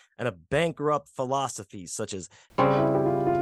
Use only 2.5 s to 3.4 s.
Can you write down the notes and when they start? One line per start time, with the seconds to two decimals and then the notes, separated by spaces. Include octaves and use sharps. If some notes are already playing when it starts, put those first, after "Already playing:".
2.58 C#3 G3 C4 C#4
2.77 E4
2.95 G4
3.06 F4
3.16 E4
3.26 F4